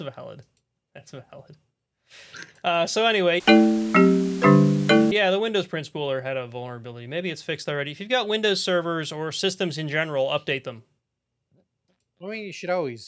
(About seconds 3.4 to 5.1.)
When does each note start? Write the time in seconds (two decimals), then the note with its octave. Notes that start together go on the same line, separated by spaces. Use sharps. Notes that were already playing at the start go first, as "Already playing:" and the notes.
3.47 A3 E4 A4 D5
3.95 F#3 C4 G4
4.42 D3 G3 D4 G4 B4
4.89 A3 E4 A4 D5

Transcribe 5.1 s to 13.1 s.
yeah, the Windows print spooler had a vulnerability. Maybe it's fixed already. If you've got Windows servers or systems in general, update them. I mean, you should always